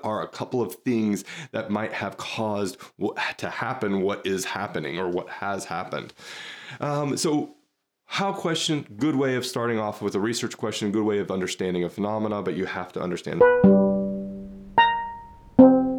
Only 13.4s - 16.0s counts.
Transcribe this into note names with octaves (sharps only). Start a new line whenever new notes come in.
B4
G3
A#5
C4